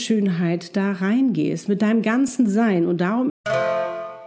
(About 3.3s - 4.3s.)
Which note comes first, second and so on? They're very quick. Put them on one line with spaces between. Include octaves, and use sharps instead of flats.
G#3 A3 F3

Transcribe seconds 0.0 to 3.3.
Schönheit da reingehst, mit deinem ganzen Sein. Und darum